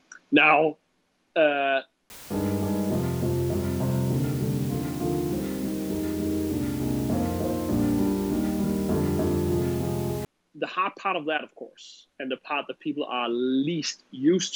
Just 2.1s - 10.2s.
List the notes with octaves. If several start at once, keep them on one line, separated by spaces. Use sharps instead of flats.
G2 D#3 G#3 D4
G2 D#3 G#3 D4
F2 C3 F3
F2 C3 F3
F2 C3 G3
F2 C3 G3
F1 D#2 D3 G3
F1 D#2 D3 G3
D#2 D3 F3 A#3 F4
D#2 D3 F3 A#3 F4
D#3 G3 C4
D#3 G3 C4
F2 D#3 G#3 D#4 G4
F2 D#3 G#3 D#4 G4
C2 A#2 G#3 D4
C2 A#2 G#3 D4
F2 D#3 A#3 F4 C5
F2 D#3 A#3 F4 C5
A#1 A#2 G3 D4
A#1 A#2 G3 D4
D#2 D#3 G3
D#2 D#3 G3
F2 D3 G3
F2 D3 G3
C3 F3 G#3
C3 F3 G#3
G#3